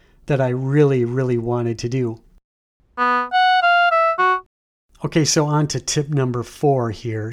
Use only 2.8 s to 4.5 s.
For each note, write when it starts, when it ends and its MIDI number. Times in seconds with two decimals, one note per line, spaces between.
2.98 3.22 59
3.33 3.60 78
3.63 3.90 77
3.91 4.12 76
4.19 4.34 66